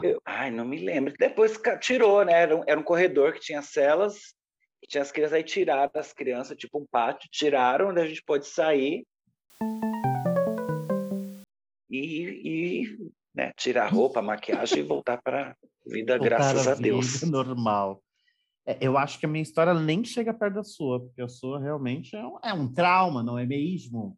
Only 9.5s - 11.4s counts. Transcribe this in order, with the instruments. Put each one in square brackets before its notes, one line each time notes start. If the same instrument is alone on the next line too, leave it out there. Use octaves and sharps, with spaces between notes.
[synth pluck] A3 A5
A3 A5
A#5
C3 G5
F#5
F3 D5
C#5
A3
B4
D#3 B4
G3 C5
G3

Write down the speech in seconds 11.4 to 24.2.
e, e né, tirar a roupa, a maquiagem e voltar para vida, graças Voltar a à Deus. vida Normal. É, eu acho que a minha história nem chega perto da sua, porque a sua realmente é um, é um trauma, não é mesmo?